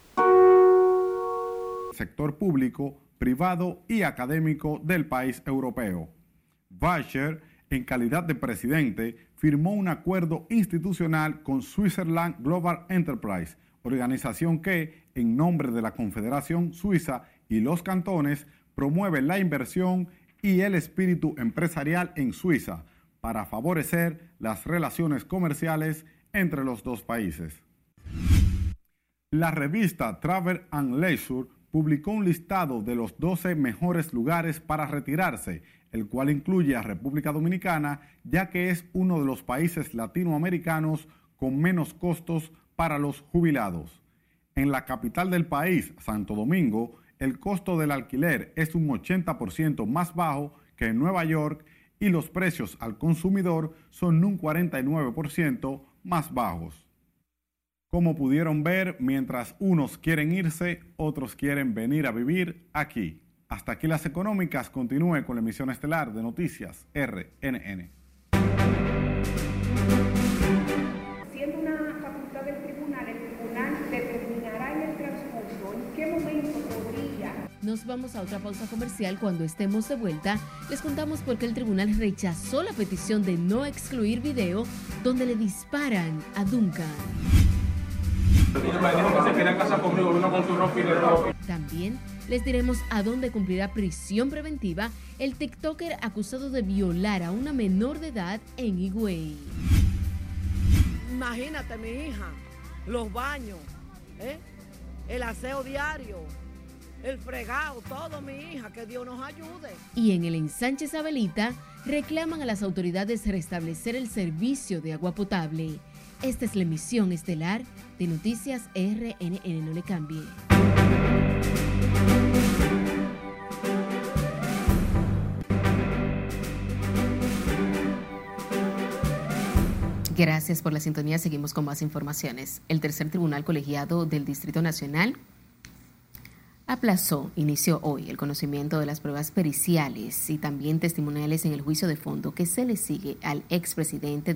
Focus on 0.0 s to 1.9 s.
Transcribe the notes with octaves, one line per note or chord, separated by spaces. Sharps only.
F#4 A#4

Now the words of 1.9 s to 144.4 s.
sector público, privado y académico del país europeo. Weicher, en calidad de presidente, firmó un acuerdo institucional con Switzerland Global Enterprise, organización que, en nombre de la Confederación Suiza y los cantones, promueve la inversión y el espíritu empresarial en Suiza para favorecer las relaciones comerciales entre los dos países. La revista Travel and Leisure publicó un listado de los 12 mejores lugares para retirarse, el cual incluye a República Dominicana, ya que es uno de los países latinoamericanos con menos costos para los jubilados. En la capital del país, Santo Domingo, el costo del alquiler es un 80% más bajo que en Nueva York y los precios al consumidor son un 49% más bajos. Como pudieron ver, mientras unos quieren irse, otros quieren venir a vivir aquí. Hasta aquí las económicas. Continúe con la emisión estelar de Noticias RNN. Siendo una facultad del tribunal, el tribunal determinará en el transcurso en qué momento podría. Nos vamos a otra pausa comercial. Cuando estemos de vuelta, les contamos por qué el tribunal rechazó la petición de no excluir video donde le disparan a Duncan. También les diremos a dónde cumplirá prisión preventiva el TikToker acusado de violar a una menor de edad en Higüey. Imagínate, mi hija, los baños, ¿eh? el aseo diario, el fregado, todo, mi hija, que Dios nos ayude. Y en el ensanche Isabelita reclaman a las autoridades restablecer el servicio de agua potable. Esta es la emisión estelar de Noticias RNN. No le cambie. Gracias por la sintonía. Seguimos con más informaciones. El tercer tribunal colegiado del Distrito Nacional aplazó, inició hoy el conocimiento de las pruebas periciales y también testimoniales en el juicio de fondo que se le sigue al expresidente